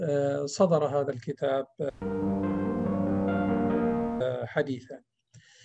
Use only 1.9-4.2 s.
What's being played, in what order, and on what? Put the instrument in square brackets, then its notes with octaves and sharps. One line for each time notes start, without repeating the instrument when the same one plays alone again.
[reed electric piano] G2 A#4
G2
F3 C5
A#3
G2 C#5
G2
F3 F5
A#3
A#3 D#5
C#2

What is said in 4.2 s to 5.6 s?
حديثا.